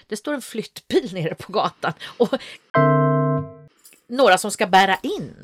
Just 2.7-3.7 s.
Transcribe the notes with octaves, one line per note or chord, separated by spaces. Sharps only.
D3 C4 A#4 E5 C6 G6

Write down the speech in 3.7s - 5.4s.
några som ska bära in.